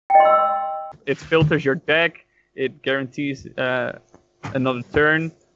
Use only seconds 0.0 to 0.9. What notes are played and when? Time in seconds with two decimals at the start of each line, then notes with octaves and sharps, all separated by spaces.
0.10 G5
0.15 D#5
0.20 C6
0.25 E6